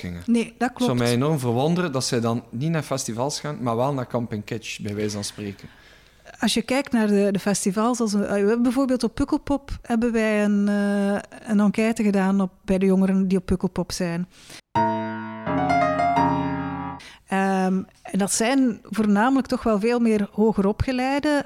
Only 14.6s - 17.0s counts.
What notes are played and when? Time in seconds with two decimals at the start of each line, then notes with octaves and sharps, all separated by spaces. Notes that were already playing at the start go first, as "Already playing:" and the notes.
14.75 A2 A#5
15.46 F2 C#3
15.58 F#5
15.69 F5
15.81 D#5
15.99 F5
16.16 F2 C#3 A#5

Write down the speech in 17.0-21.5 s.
Ehm, en dat zijn voornamelijk toch wel veel meer hoger opgeleide